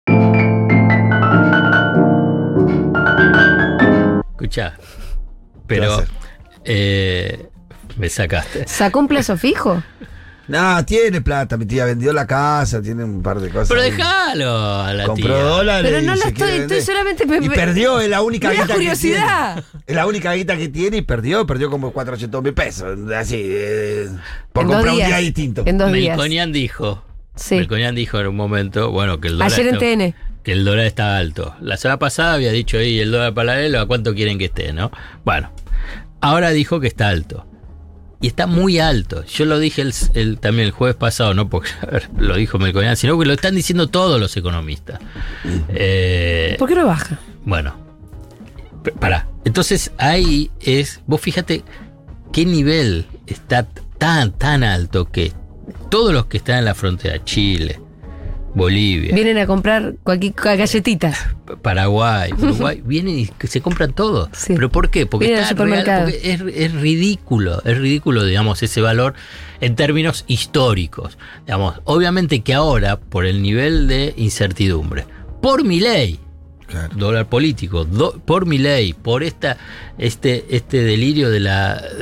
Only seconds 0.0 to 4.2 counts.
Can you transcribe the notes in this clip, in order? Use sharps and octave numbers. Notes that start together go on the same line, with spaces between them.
A2 F3 A3 C4 D7
D7
C#7
A2 F3 A3 C4 C7
B6
F#6
E6
D3 F3 A#3 D#4 F6
F#6
F6
F#6
D3 F3 A#3 D#4
D#2 D3 F#3
F6
F#6
D#2 D3 F#3 G6
F#6
G6
G#6
G2 E3 G#3 C4 D#4 A6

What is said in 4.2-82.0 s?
Escuchá. ¿Qué va a Pero. eh, me sacaste. ¿Sacó un plazo fijo? No, tiene plata, mi tía vendió la casa, tiene un par de cosas. Pero ahí. déjalo a la Compró tía. dólares. Pero no y la se estoy- quiere estoy vender. solamente me- Y me- perdió, es la única Me da guita que curiosidad. tiene. Es la única guita que tiene y perdió, perdió como 400 mil pesos. Así, eh, por En dos comprar un días. día distinto. En dos días. Melconian dijo. Sí. Melconian dijo en un momento, bueno, que el dólar. Ayer en está- TN. que el dólar está alto. La semana pasada había dicho, ahí el dólar paralelo, ¿a cuánto quieren que esté, no? Bueno, ahora dijo que está alto. Y está muy alto. Yo lo dije el, el- también el jueves pasado, no porque lo dijo Melconian, sino que lo están diciendo todos los economistas. Eh, ¿Por qué no baja? bueno, pará. Entonces ahí es, vos fíjate qué nivel está tan, tan alto que todos los que están en la frontera, Chile, Bolivia, Vienen a comprar cualquier galletita. Paraguay, Uruguay, vienen y se compran todo. Sí. ¿Pero por qué? Porque, está real- supermercado. porque es, es ridículo, es ridículo, digamos, ese valor en términos históricos. Digamos, obviamente que ahora, por el nivel de incertidumbre, por mi ley, Claro. dólar político, do- por mi ley, por esta, este, este delirio de la